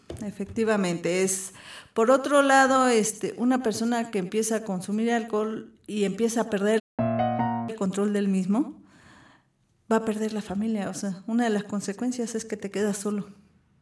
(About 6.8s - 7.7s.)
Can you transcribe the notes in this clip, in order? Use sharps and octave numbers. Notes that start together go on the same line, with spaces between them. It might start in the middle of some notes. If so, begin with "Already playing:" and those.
A#2 E5
D#5 F#5
A#2 F#5 A#5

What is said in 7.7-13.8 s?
el control del mismo, va a perder la familia. O sea, una de las consecuencias es que te quedas solo.